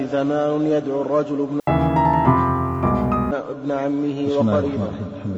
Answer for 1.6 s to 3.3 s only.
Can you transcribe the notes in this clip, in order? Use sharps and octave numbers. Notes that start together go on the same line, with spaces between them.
D#2 C#3 E3 E5
A#5
A5
A#5
F2 C3 F3 B5
C2 B2 G#3 D6
D#6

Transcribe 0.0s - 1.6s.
زمان يدعو الرجل ابن,